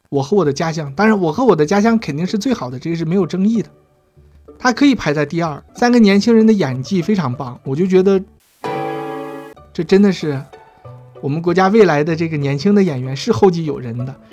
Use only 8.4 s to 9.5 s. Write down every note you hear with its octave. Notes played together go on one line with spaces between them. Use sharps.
D3 C#4 E4 G#4 A4 B4 G5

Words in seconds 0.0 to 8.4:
我和我的家乡，当然我和我的家乡肯定是最好的，这个是没有争议的。它可以排在第二。三个年轻人的演技非常棒，我就觉得